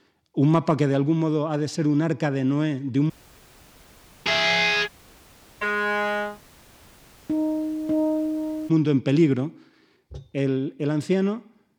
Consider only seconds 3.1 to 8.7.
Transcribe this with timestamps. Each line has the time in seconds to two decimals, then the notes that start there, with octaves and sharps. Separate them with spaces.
4.27 G#4 E5
5.62 G#3
7.30 D#4
7.89 D#4